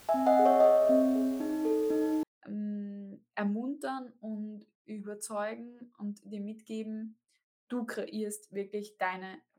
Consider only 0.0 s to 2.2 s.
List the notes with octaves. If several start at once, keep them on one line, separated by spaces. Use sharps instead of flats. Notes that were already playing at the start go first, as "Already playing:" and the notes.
E5 G#5
C4
D#5 F#5
G#4
C#5 E5
D#5
G#4 C#5
C4
G#4
D#4
A4
D#4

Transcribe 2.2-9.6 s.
ähm, ermuntern und überzeugen und dir mitgeben, du kreierst wirklich deine